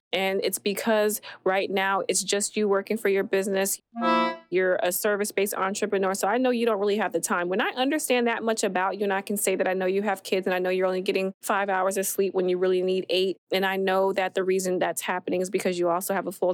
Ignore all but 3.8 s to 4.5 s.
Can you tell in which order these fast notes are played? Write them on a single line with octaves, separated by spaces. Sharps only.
A#3 F3 E4